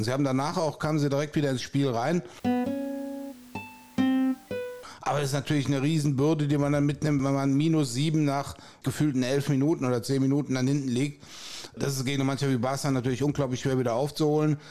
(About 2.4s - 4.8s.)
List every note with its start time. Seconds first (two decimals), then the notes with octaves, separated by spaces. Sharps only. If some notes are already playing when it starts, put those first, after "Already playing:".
2.44 B3
2.66 C#4
3.55 A5
3.98 C4
4.51 B4